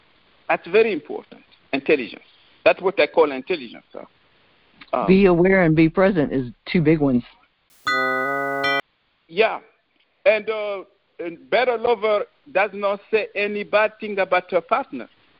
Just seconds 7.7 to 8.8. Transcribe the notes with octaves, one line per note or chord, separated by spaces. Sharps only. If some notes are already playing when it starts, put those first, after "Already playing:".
C3 D#6 F#6 B6
C#3
D#6 F#6 B6 D7 G7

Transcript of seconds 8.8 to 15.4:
Yeah, and, uh, and better lover does not say any bad thing about her partner